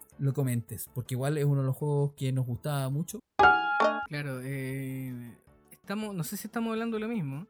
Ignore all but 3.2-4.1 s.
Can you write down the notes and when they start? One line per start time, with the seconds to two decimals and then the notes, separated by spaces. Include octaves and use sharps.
3.39 G4 F#5 G#5 F6
3.80 A3 D4 D#5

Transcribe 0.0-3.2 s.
lo comentes. Porque igual es uno de los juegos que nos gustaba mucho.